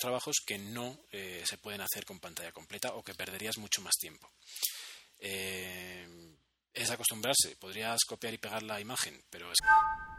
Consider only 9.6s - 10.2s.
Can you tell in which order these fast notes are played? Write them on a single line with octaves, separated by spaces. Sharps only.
A5 G6 D#6